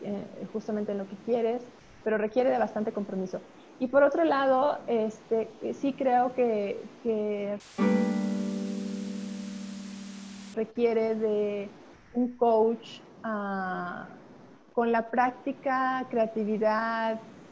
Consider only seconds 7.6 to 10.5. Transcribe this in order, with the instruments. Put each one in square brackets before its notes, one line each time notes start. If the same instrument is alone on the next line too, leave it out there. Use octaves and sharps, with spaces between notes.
[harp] G3 A3 A#3 D4 B4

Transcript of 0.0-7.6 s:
eh, justamente en lo que quieres, pero requiere de bastante compromiso. Y por otro lado, este, sí creo que, que